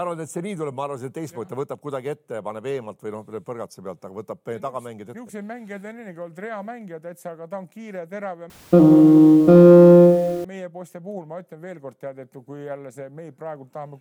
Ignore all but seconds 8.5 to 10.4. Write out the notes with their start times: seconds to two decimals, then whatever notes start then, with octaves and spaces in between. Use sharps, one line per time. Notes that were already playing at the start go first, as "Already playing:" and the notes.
8.73 F3
8.79 D#3
9.48 F3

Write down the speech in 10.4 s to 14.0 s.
meie poiste puhul ma ütlen veel kord tead, et kui jälle see, me praegu tahame